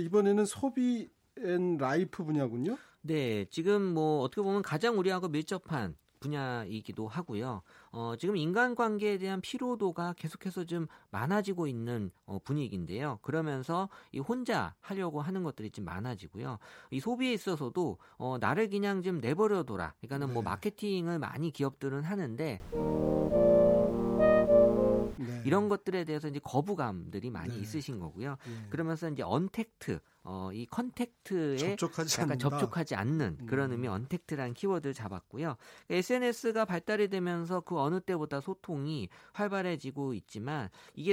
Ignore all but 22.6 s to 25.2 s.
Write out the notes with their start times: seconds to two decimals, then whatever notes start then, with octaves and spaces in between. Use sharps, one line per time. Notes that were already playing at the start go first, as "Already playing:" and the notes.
22.72 D#2 D#3 G3 A#4
23.01 C5
23.30 A#2 F3 G#3 D5
23.89 A#2 G3
24.19 D#5
24.47 A#2 G#3 D5
24.77 C5